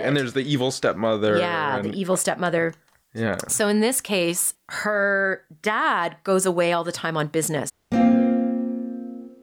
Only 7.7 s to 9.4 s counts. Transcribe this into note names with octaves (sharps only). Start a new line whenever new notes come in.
A#3 C4 F4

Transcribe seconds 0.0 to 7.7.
and there's the evil stepmother. yeah, and- the evil stepmother. yeah. So in this case, her dad goes away all the time on business.